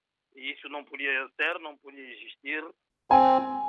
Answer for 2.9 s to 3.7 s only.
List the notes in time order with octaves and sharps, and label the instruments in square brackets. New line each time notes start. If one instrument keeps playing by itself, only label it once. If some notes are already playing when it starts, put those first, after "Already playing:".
[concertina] C4 [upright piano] G#5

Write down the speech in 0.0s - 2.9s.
E isso não podia ser, não podia existir